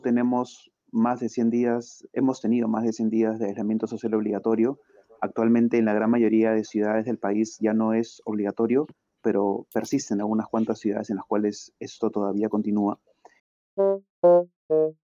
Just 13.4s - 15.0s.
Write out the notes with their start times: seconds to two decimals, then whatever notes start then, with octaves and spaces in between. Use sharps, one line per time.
13.79 G3
14.24 F3
14.71 D#3